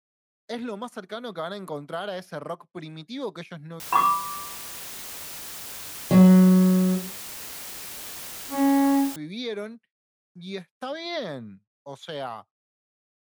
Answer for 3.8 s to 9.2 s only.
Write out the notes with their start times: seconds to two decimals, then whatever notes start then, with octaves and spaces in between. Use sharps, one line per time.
3.92 B5 D6
6.11 F#3
8.51 C#4